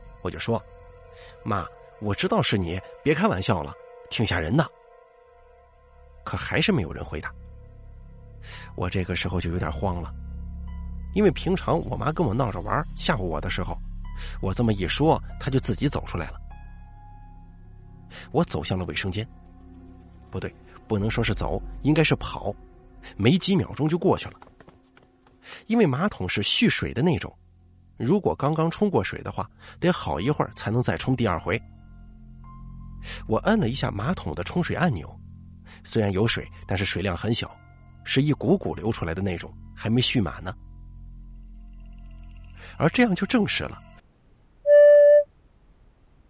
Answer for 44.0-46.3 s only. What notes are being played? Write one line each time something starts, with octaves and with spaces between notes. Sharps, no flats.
D5